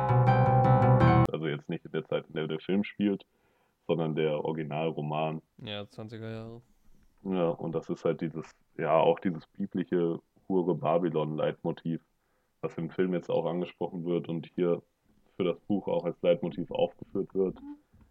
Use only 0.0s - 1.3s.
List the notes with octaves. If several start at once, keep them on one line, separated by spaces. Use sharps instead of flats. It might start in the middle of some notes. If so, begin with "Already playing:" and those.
Already playing: C2 G#5
B2
C2 G5
B2
C2
B2
E2 G5
F#5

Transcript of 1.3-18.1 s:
Also jetzt nicht in der Zeit, in der der Film spielt, sondern der Originalroman. Ja, 20er Jahre. Ja, und das ist halt dieses, ja, auch dieses biblische Hure Babylon-Leitmotiv, was im Film jetzt auch angesprochen wird und hier für das Buch auch als Leitmotiv aufgeführt wird.